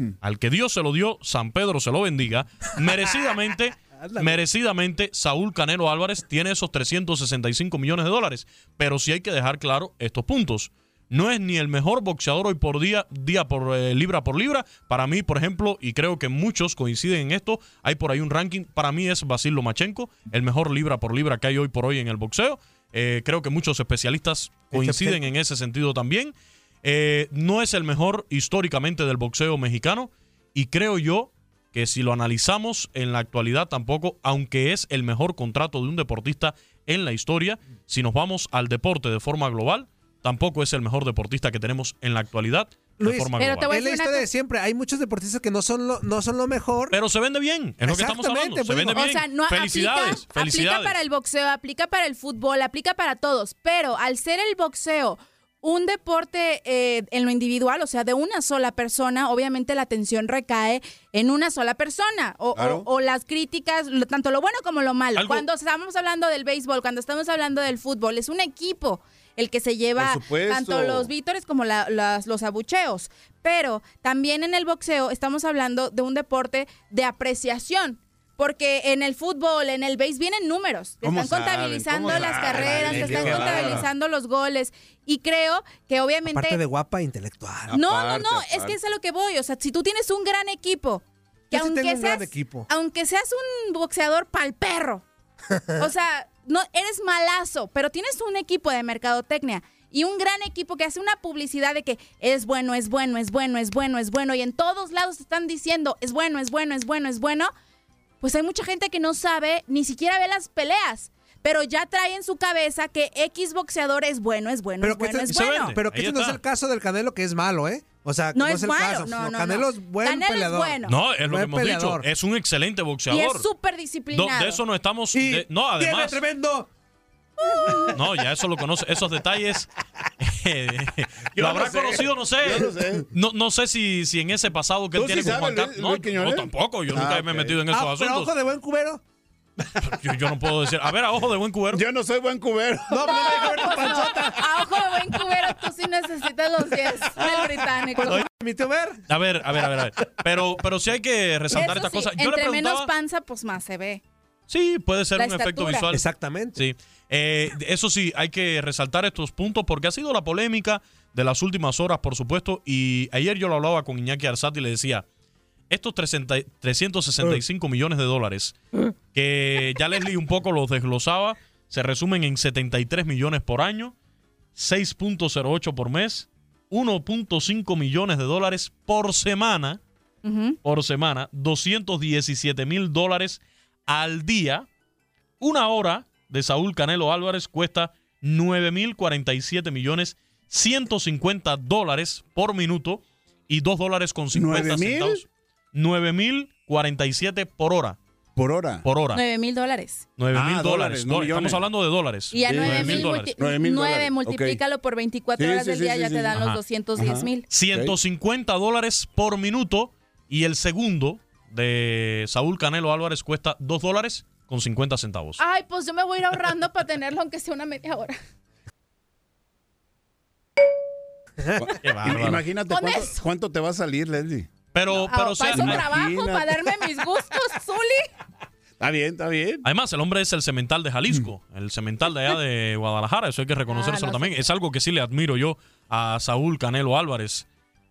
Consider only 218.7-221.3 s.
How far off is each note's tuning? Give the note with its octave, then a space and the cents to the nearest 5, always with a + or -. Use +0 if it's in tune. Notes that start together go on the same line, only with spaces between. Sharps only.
C#5 +35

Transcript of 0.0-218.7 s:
al que Dios se lo dio, San Pedro se lo bendiga, merecidamente, merecidamente, Saúl Canelo Álvarez tiene esos 365 millones de dólares. Pero sí hay que dejar claro estos puntos. No es ni el mejor boxeador hoy por día, día por eh, libra por libra. Para mí, por ejemplo, y creo que muchos coinciden en esto, hay por ahí un ranking. Para mí es Basil Lomachenko, el mejor libra por libra que hay hoy por hoy en el boxeo. Eh, creo que muchos especialistas coinciden en ese sentido también. Eh, no es el mejor históricamente del boxeo mexicano y creo yo que si lo analizamos en la actualidad tampoco, aunque es el mejor contrato de un deportista en la historia, si nos vamos al deporte de forma global, tampoco es el mejor deportista que tenemos en la actualidad de Luis, forma pero global. te voy a Es la decir una historia de cosa. siempre. Hay muchos deportistas que no son lo, no son lo mejor. Pero se vende bien, es lo que estamos hablando. Exactamente, Se vende pues, bien. O sea, no felicidades, aplica, felicidades. aplica para el boxeo, aplica para el fútbol, aplica para todos. Pero al ser el boxeo un deporte eh, en lo individual, o sea, de una sola persona, obviamente la atención recae en una sola persona. O, Claro. o las críticas, lo- tanto lo bueno como lo malo. Algo- Cuando estamos hablando del béisbol, cuando estamos hablando del fútbol, es un equipo. el que se lleva tanto los vítores como la- las- los abucheos. Pero también en el boxeo estamos hablando de un deporte de apreciación. Porque en el fútbol, en el base, vienen números. Te ¿Cómo están saben? contabilizando ¿Cómo las saben? carreras, te están contabilizando los goles. Y creo que obviamente... Aparte de guapa, intelectual. No, Aparte, no, no, es que es a lo que voy. O sea, si tú tienes un gran equipo, que Yo aunque seas, gran equipo. aunque seas un boxeador pal perro, o sea, no eres malazo, pero tienes un equipo de mercadotecnia y un gran equipo que hace una publicidad de que es bueno, es bueno, es bueno, es bueno, es bueno y en todos lados te están diciendo es bueno, es bueno, es bueno, es bueno. Pues hay mucha gente que no sabe, ni siquiera ve las peleas. Pero ya trae en su cabeza que X boxeador es bueno, es bueno, Pero es que bueno, este, es bueno. pero que este no es el caso del Canelo que es malo, ¿eh? O sea, No no, es es el malo, caso. no, no, Canelo no. es buen Canelo es peleador. bueno. No, es lo que hemos peleador. dicho. Es un excelente Y boxeador. es súper Do- disciplinado. de eso no estamos. Y de- no, tiene además. tremendo. No, ya eso lo conoce. Esos detalles. eh, lo no habrá sé. conocido, no sé. No sé. No, no sé si, si en ese pasado que él ¿Tú sí tiene con Juan Carlos. No, tampoco. Yo Ah, nunca me he metido en esos Ah, pero asuntos. ojo de buen cubero. Yo, yo no puedo decir. A ver, a ojo de buen cubero. Yo no soy buen cubero. No, pero no no, panzota. a ojo de buen cubero, tú sí necesitas los 10 del británico. Oye, mi tío Ver. A ver, a ver, a ver. a ver. Pero, pero sí hay que resaltar Eso estas sí, cosas. Yo le entre menos preguntaba. panza, pues más se ve. Sí, puede ser La un efecto visual. Exactamente. Sí. Eh, eso sí, hay que resaltar estos puntos porque ha sido la polémica de las últimas horas, por supuesto. Y ayer yo lo hablaba con Iñaki Arzati y le decía, estos 300 365 millones de dólares, que ya Leslie un poco los desglosaba, se resumen en 73 millones por año, 6.08 por mes, 1.5 millones de dólares por semana, por semana, 217 mil dólares al día. Una hora de Saúl Canelo Álvarez cuesta 9 mil 47 millones 150 dólares por minuto y 2 dólares con 50 ¿Nueve mil? centavos. 9 mil 47 por hora. Por hora. Por hora. 9 mil dólares. 9 mil Ah, dólares. dólares, no. Estamos hablando de dólares. Y a Sí, 9 nueve mil dólares. Nueve mil dólares, ok. multiplícalo por 24 Sí, horas sí, del sí, día, sí, ya sí. te dan Ajá. los 210 Ajá. mil. 150 dólares por minuto y el segundo de Saúl Canelo Álvarez cuesta 2 dólares con 50 centavos. Ay, pues yo me voy a ir ahorrando para tenerlo aunque sea una media hora.